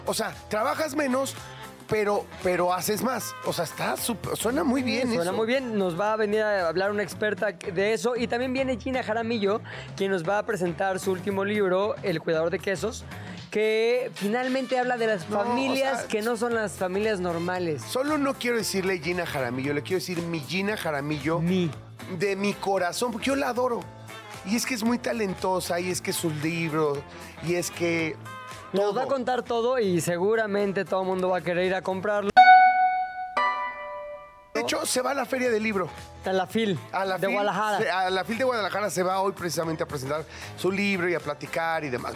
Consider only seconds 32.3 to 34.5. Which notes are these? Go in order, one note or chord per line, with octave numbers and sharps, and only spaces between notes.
F#5
D5 B5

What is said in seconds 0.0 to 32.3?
O sea, trabajas menos, pero, pero haces más. O sea, está suena muy bien Suena eso. muy bien, nos va a venir a hablar una experta de eso y también viene Gina Jaramillo, quien nos va a presentar su último libro, El cuidador de quesos, que finalmente habla de las No, familias o sea, que no son las familias normales. Solo no quiero decirle Gina Jaramillo, le quiero decir mi Gina Jaramillo. Mi. de mi corazón, porque yo la adoro. Y es que es muy talentosa, y es que sus libros, y es que. Nos va a contar todo y seguramente todo el mundo va a querer ir a comprarlo.